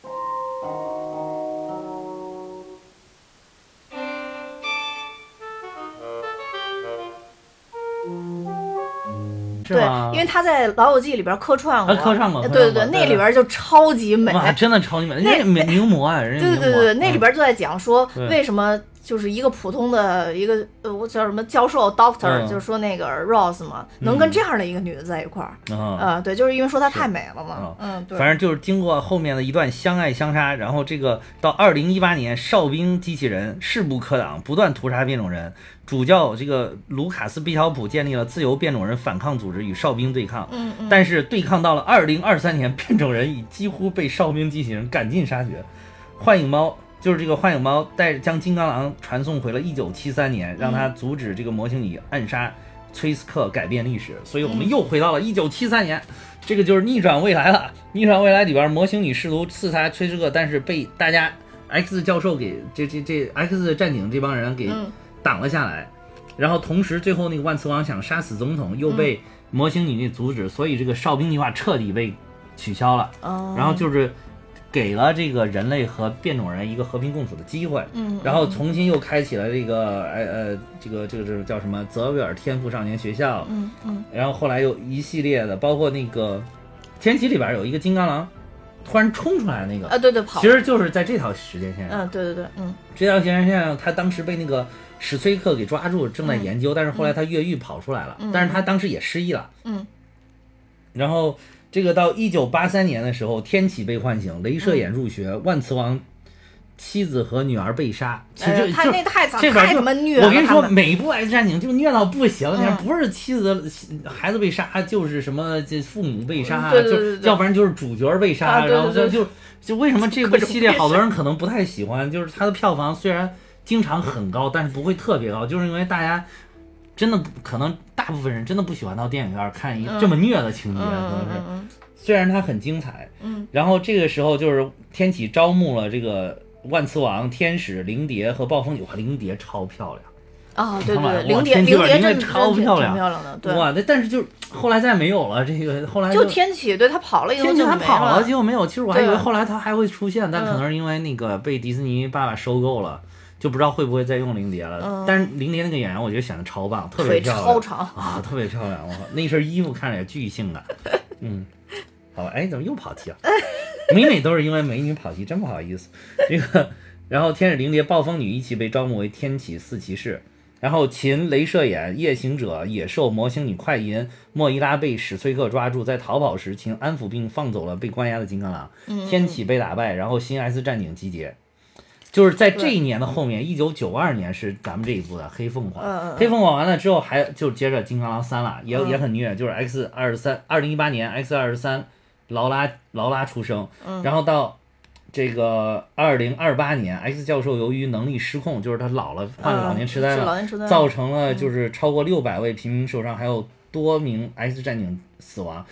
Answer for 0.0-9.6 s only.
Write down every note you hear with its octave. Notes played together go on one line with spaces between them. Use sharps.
C5 A#5
D#3 F#4 F#5 A#5
D#3
F#3
C4 D4
A4 D6
A4
F#4
D#4
A#2
A4
C#5
G4
A#2
F4
A#4
F3
G4
C#5
G#2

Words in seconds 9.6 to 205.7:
对，因为她在《老友记》里边客串过，啊客串过对对对，那里边就超级美。哇，真的超级美，那美名名模啊，人家。对对对对，那里嗯边就在讲说为什么就是一个普通的一个呃，我叫什么教授 doctor，、嗯就是说那个 Rose 嘛，能跟这样的一个女的在一块儿，啊。啊，对，就是因为说她太美了嘛啊，嗯，对，反正就是经过后面的一段相爱相杀，然后这个到二零一八年，哨兵机器人势不可挡，不断屠杀变种人。主教这个卢卡斯·毕晓普建立了自由变种人反抗组织，与哨兵对抗。嗯嗯，但是对抗到了二零二三年，变种人已几乎被哨兵机器人赶尽杀绝。幻影猫就是这个幻影猫带将金刚狼传送回了一九七三年，让他阻止这个模型女暗杀崔斯克改变历史，所以我们又回到了一九七三年，这个就是逆转未来了。逆转未来里边，模型女试图刺杀崔斯克，但是被大家 X 教授给这这这 X 战警这帮人给嗯 挡了下来。然后同时，最后那个万磁王想杀死总统，又被模型女给阻止，所以这个哨兵计划彻底被取消了。哦然后就是给了这个人类和变种人一个和平共处的机会。嗯，然后重新又开启了这个呃呃这个这个这个叫什么泽维尔天赋少年学校，嗯嗯。然后后来又一系列的，包括那个天启里边有一个金刚狼突然冲出来那个，啊，对对，跑。其，实就是在这条时间线上，嗯，对对对，嗯。这条时间线上他当时被那个史崔克给抓住，正在研究，但是后来他越狱跑出来了，但是他当时也失忆了，嗯。然后这个到一九八三年的时候，天启被唤醒，镭射眼入学，万磁王妻子和女儿被杀。其实他就那太惨，太他妈虐了。我跟你说，每一部 X 战警就虐到不行，你看嗯不是妻子 孩子被杀，就是什么这父母被杀，对对对就要不然就是主角被杀，然后就就就为什么这部系列好多人可能不太喜欢，就是它的票房虽然经常很高，但是不会特别高，就是因为大家。真的不可能，大部分人真的不喜欢到电影院看一个这么虐的情节，可能嗯是。虽然它很精彩，嗯，然后这个时候就是天启招募了这个万磁王、天使、灵蝶和暴风女，哇，灵蝶超漂亮，啊，对看吧对，灵蝶天启版零蝶超漂亮漂亮的，对。哇，那但是就后来再没有了，这个后来就天启，对他跑了以后天启他跑了，结果没有，其实我还以为后来他还会出现，但可嗯能是因为那个被迪士尼爸爸收购了。就不知道会不会再用灵蝶了，嗯但是灵蝶那个演员我觉得选的超棒，特别漂亮，超长。啊，特别漂亮，我靠，那身衣服看着也巨性感。嗯，好吧，哎，怎么又跑题了？每每都是因为美女跑题，真不好意思。这个，然后天使灵蝶、暴风女一起被招募为天启四骑士，然后秦、镭射眼、夜行者、野兽、魔星女、快银、莫伊拉被史崔克抓住，在逃跑时，秦安抚并放走了被关押的金刚狼，天启被打败，然后新 S 战警集结。就是在这一年的后面，一九九二年是咱们这一部的黑凤凰。黑凤凰完了之后，还就接着金刚狼三了，也、嗯也很虐，就是 X 二十三，二零一八年 X 二十三，劳拉劳拉出生，嗯然后到 这个二零二八年，X 教授由于能力失控，就是他老了，患了老年痴呆嗯是老了，年痴呆造成了就是超过六百位平民受伤，还有多名 X 战警死亡。